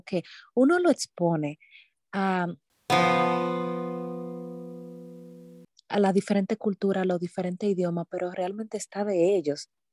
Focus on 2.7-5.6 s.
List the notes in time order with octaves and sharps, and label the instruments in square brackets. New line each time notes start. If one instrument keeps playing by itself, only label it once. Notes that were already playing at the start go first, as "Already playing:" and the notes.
[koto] F3 B3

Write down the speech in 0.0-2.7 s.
que uno lo expone a,